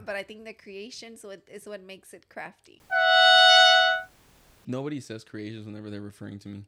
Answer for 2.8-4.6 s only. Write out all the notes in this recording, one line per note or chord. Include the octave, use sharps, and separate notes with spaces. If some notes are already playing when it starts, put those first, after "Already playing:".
E5 F#5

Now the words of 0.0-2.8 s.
But I think the creations so it is what makes it crafty.